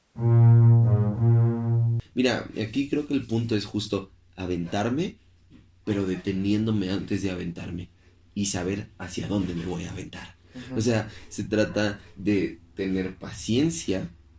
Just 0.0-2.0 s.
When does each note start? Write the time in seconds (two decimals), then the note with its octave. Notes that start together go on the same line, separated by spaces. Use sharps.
0.19 A#2
0.84 G#2
1.17 A#2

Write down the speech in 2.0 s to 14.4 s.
Mira, aquí creo que el punto es justo aventarme, pero deteniéndome antes de aventarme y saber hacia dónde me voy a aventar. O sea, se trata de tener paciencia,